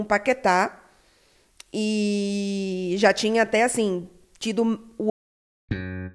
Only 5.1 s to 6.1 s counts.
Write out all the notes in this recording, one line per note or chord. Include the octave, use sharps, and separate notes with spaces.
F#2